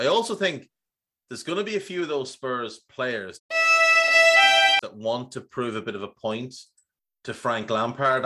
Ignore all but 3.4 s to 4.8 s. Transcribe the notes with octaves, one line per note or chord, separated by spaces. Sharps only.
E5
E5
G5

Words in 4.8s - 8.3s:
that want to prove a bit of a point to Frank Lampard